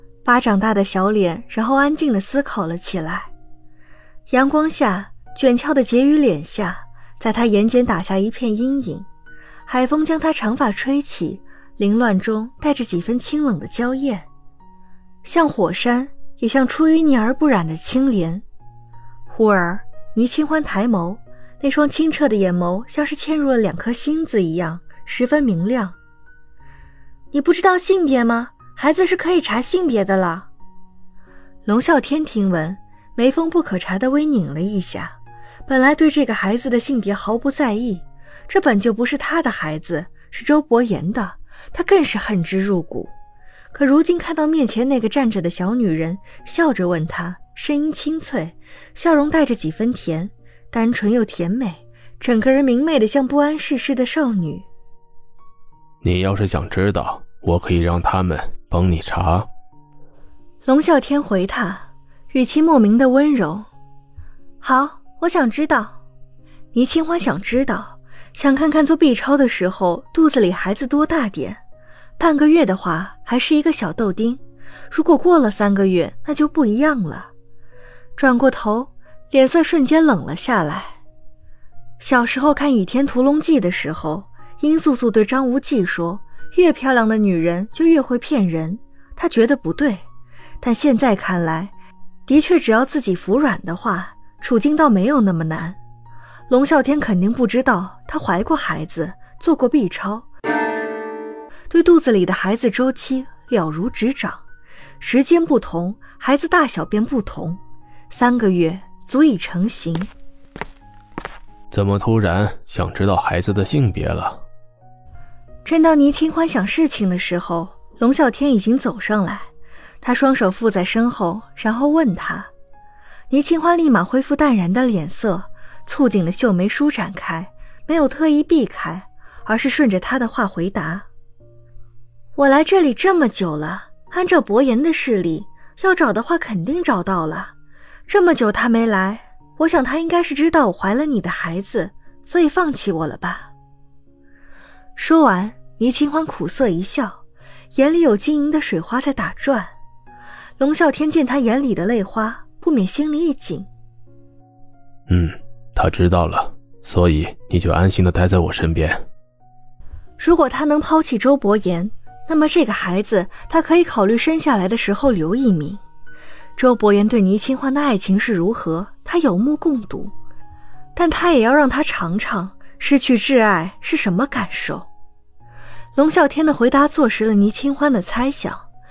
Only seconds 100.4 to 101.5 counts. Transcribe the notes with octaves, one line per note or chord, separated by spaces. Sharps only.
A3 A#3 D4 D#4 G4 A4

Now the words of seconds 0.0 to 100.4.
巴掌大的小脸，然后安静的思考了起来。阳光下，卷翘的结于脸下，在他眼睑打下一片阴影。海风将他长发吹起，凌乱中带着几分清冷的娇艳。像火山，也像出淤泥而不染的清莲。忽而，倪清欢抬眸，那双清澈的眼眸像是嵌入了两颗星子一样，十分明亮。你不知道性别吗？孩子是可以查性别的了。龙啸天听闻，眉峰不可察的微拧了一下。本来对这个孩子的性别毫不在意，这本就不是他的孩子，是周伯言的，他更是恨之入骨。可如今看到面前那个站着的小女人，笑着问他，声音清脆，笑容带着几分甜，单纯又甜美，整个人明媚的像不谙世事的少女。你要是想知道，我可以让他们帮你查。龙啸天回他，语气莫名的温柔。好，我想知道。倪清欢想知道，想看看做 B 超的时候肚子里孩子多大点。半个月的话，还是一个小豆丁；如果过了三个月，那就不一样了。转过头，脸色瞬间冷了下来。小时候看《倚天屠龙记》的时候，殷素素对张无忌说：“越漂亮的女人就越会骗人。”他觉得不对，但现在看来，的确，只要自己服软的话，处境倒没有那么难。龙啸天肯定不知道，她怀过孩子，做过 B 超。